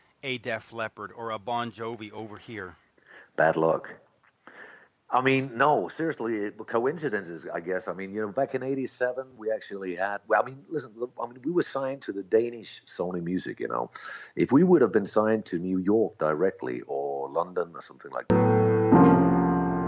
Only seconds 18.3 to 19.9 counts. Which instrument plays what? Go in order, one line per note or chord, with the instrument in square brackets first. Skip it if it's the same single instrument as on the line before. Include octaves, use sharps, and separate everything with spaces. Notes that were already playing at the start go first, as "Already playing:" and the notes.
Already playing: [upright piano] A2 F#3 B3
C2 C3 F3 A#3 C#4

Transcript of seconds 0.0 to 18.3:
a Def Leppard or a Bon Jovi over here? Bad luck. I mean, no, seriously, coincidences, I guess. I mean, you know, back in '87, we actually had. Well, I mean, listen, I mean, we were signed to the Danish Sony Music. You know, if we would have been signed to New York directly or London or something like